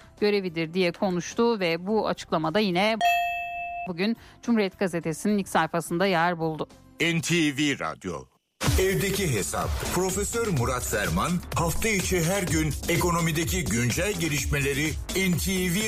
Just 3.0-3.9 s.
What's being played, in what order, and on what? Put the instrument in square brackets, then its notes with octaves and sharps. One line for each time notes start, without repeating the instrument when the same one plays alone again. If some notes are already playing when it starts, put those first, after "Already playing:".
[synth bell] F5 E7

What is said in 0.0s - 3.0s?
görevidir diye konuştu ve bu açıklamada yine